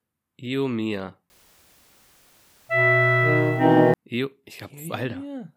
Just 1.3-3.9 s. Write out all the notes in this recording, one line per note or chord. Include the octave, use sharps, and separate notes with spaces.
B2 E5
D#3
B2 D#3 E3 C4 D#4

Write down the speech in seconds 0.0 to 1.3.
Eomer.